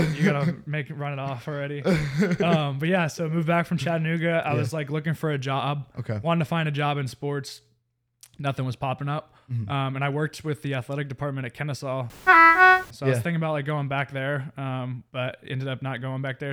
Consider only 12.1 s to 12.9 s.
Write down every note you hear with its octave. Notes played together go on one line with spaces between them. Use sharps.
F#4
E4
F#4